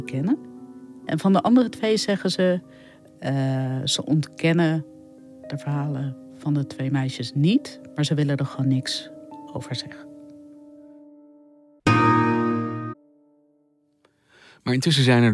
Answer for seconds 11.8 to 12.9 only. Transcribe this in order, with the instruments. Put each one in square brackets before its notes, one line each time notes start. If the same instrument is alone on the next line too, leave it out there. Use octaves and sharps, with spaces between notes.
[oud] A#2 [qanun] D#4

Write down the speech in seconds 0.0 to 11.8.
kennen. En van de andere twee zeggen ze, uh, ze ontkennen de verhalen van de twee meisjes niet, maar ze willen er gewoon niks over zeggen.